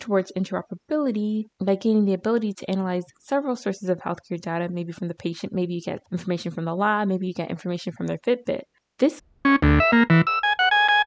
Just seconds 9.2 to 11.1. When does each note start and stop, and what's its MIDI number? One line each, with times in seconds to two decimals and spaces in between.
9.45 9.56 61
9.62 9.79 38
9.80 9.91 76
9.92 10.03 58
10.10 10.22 52
10.27 10.39 88
10.43 10.53 80
10.59 10.69 78
10.71 10.88 80
10.89 11.02 80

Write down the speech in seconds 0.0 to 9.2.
towards interoperability, by gaining the ability to analyze several sources of healthcare data, maybe from the patient, maybe you get information from the lab, maybe you get information from their Fitbit, this